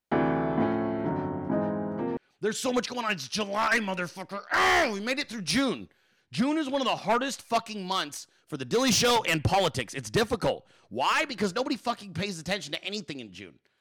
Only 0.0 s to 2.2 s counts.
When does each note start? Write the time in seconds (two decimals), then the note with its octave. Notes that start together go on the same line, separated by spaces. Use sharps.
0.12 D2 C3 E3 A3 D4
0.58 A2 F3 A3 C#4
1.04 G1 F2 D3 F#3
1.50 G#2 E3 G#3 C4 D#4
1.98 C3 F3 A#3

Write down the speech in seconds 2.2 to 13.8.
There's so much going on. It's July, motherfucker. Oh, we made it through June. June is one of the hardest fucking months for the Dilley Show and politics. It's difficult. Why? Because nobody fucking pays attention to anything in June.